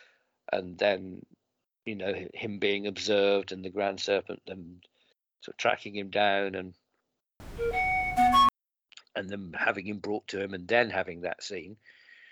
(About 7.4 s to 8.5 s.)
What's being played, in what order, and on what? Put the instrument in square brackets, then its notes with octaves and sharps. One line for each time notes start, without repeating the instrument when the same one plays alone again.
[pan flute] A#4
F#5
[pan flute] B3 [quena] F#5
[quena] C#6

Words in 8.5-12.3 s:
and then having him brought to him and then having that scene